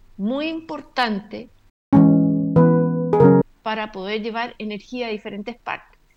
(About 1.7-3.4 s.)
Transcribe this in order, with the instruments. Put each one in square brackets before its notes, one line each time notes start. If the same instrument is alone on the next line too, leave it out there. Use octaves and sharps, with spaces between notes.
[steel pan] E3 G#3 C#4
E3 B3 B4
G#4
C#3 F#3 C#4 A#4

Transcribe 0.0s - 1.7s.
muy importante